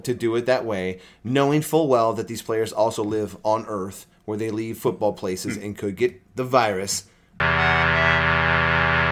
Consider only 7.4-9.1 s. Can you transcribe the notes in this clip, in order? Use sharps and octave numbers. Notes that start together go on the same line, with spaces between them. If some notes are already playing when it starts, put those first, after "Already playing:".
Already playing: E2 C3 E3
F#5
E5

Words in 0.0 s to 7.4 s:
to do it that way, knowing full well that these players also live on Earth where they leave football places hmm. and could get the virus.